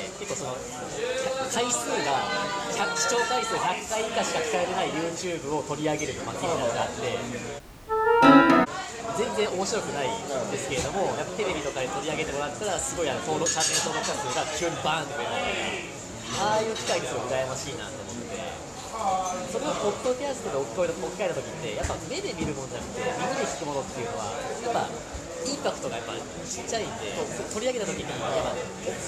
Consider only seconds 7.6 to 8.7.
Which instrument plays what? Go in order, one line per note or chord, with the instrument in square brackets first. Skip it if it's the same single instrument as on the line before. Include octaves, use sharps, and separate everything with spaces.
[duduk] A4
A#4
[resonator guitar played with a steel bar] C4 C#4 [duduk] E4
[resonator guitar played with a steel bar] F#2 [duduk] B3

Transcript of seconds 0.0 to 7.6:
結構その回数が 100視聴回数100回以下しか聞かれてない YouTube を取り上げる祭りみたいなのがあって